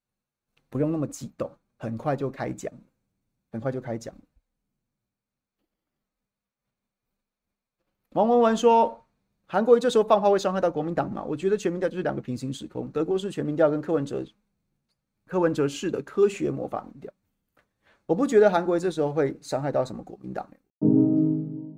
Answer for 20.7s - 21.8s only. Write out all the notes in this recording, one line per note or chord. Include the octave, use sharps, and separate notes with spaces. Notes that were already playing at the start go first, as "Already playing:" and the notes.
C3 D#3 G#3 D#4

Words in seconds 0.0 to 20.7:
不用那么激动，很快就开讲，很快就开讲。王文文说。韩国瑜这时候放话会伤害到国民党吗？我觉得全民调就是两个平行时空。德国式全民调跟柯文哲、柯文哲式的科学魔法民调，我不觉得韩国瑜这时候会伤害到什么国民党、